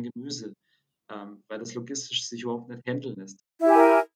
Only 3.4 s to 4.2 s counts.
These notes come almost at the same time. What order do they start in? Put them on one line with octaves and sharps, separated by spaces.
E4 G4 G#5 A#4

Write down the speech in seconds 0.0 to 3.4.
Gemüse, ähm, weil das logistisch sich überhaupt nicht handeln lässt.